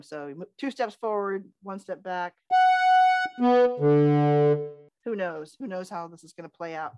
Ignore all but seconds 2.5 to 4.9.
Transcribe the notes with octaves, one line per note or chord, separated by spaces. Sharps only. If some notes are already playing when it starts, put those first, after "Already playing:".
F#5
B3
D3